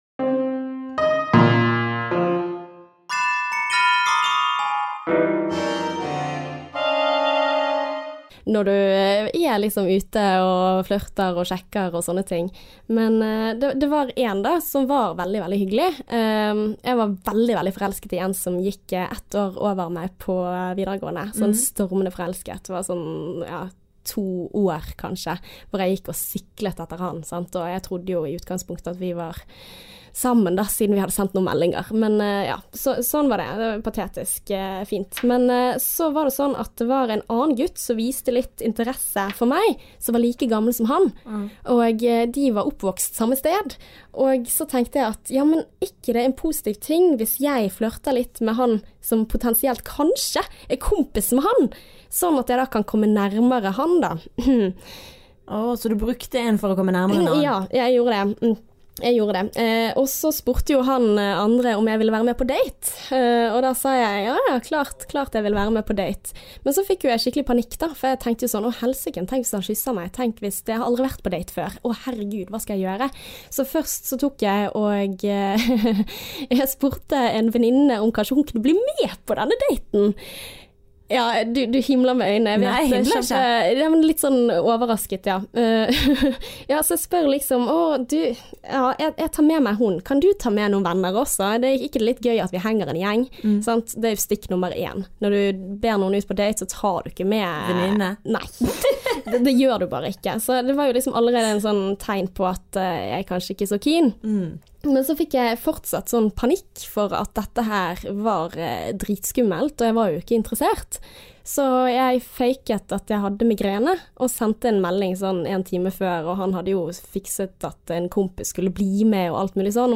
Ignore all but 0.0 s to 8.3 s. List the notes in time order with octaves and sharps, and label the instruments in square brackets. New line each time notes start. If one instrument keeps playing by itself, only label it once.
[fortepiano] C4
D#5
A#2
F3
[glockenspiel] B5 D6 F#6 A6 C7 E7
A#5 C#7
B5 F6 A6 A#6 D#7 G7
A#5 C6 D6 D#6 C7
C#6 D#6 F7
G#5
[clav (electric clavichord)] E3 G3 D#4 [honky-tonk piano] F4 B4 E5
[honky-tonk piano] F2 [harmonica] C#4 D4 A#5 [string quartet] A#4 G6
[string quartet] D3 C4 F4 [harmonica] F#4
[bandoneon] C#4 D4 C6 [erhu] D#5 [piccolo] F5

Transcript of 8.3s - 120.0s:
når du eh, er liksom ute og flørter og sjekker og sånne ting. Men eh, det, det var en da som var veldig, veldig hyggelig. Eh, jeg var veldig, veldig forelsket i en som gikk eh, ett år over meg på videregående. Sånn stormende forelsket. Det var sånn, ja to år, kanskje, hvor jeg gikk og siklet etter han. Sant? Og jeg trodde jo i utgangspunktet at vi var sammen, da, siden vi hadde sendt noen meldinger. Men eh, ja, så, sånn var det. Det var patetisk eh, fint. Men eh, så var det sånn at det var en annen gutt som viste litt interesse for meg, som var like gammel som han. Og eh, de var oppvokst samme sted. Og så tenkte jeg at ja, men ikke det er en positiv ting hvis jeg flørter litt med han som potensielt kanskje er kompis med han, sånn at jeg da kan komme nærmere han, da. oh, så du brukte en for å komme nærmere en annen? Ja, jeg gjorde det. Mm. Jeg gjorde det. Eh, og så spurte jo han eh, andre om jeg ville være med på date. Eh, og da sa jeg ja, ja, klart, klart jeg vil være med på date. Men så fikk jo jeg skikkelig panikk, da. For jeg tenkte jo sånn å helsike, tenk hvis han kysser meg. Tenk hvis Jeg har aldri vært på date før. Å herregud, hva skal jeg gjøre? Så først så tok jeg og eh, Jeg spurte en venninne om kanskje hun kunne bli med på denne daten. Ja, du, du himler med øynene. Jeg vet, Nei, jeg himler kjempe- Ja, men litt sånn overrasket, ja. Ja, så jeg spør liksom Å, du, ja, jeg, jeg tar med meg hun. Kan du ta med noen venner også? Det er ikke litt gøy at vi henger en gjeng? Sant? Det er jo stikk nummer én. Når du ber noen ut på date, så tar du ikke med Venninne? Nei. Det, det gjør du bare ikke. Så det var jo liksom allerede en sånn tegn på at uh, jeg er kanskje ikke så keen. Men så fikk jeg fortsatt sånn panikk for at dette her var eh, dritskummelt, og jeg var jo ikke interessert. Så jeg faket at jeg hadde migrene, og sendte en melding sånn en time før, og han hadde jo fikset at en kompis skulle bli med og alt mulig sånn,